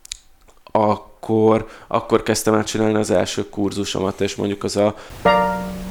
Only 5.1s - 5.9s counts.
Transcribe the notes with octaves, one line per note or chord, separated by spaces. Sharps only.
F#3 A#4 D5 F5 A#5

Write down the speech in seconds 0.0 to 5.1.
akkor, akkor kezdtem el csinálni az első kurzusomat, és mondjuk az a